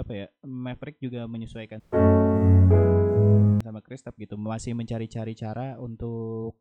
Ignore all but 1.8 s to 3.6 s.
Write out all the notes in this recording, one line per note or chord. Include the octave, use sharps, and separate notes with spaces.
F#2 A3 C#4 F#4 A4 D#5
F#2
E3 G#3 B3 E4 G#4
G#2